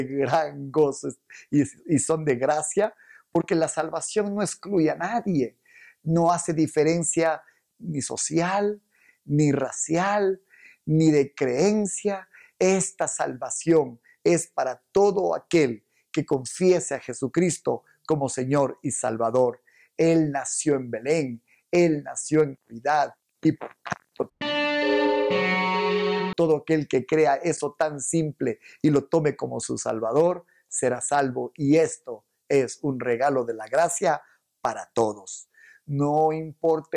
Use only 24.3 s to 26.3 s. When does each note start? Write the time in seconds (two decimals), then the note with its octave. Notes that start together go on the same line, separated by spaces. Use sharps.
24.42 D4
24.82 G#4 C5 C#5
25.31 F#3
25.74 G#4 G6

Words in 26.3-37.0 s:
todo aquel que crea eso tan simple y lo tome como su Salvador, será salvo. Y esto es un regalo de la gracia para todos. No importa